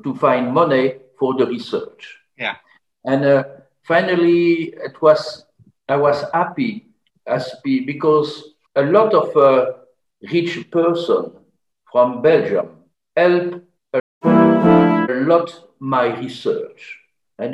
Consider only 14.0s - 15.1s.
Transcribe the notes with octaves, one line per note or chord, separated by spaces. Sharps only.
E3 G3 A#3 E4
D3 F3 A3 E4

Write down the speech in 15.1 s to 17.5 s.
lot my research. And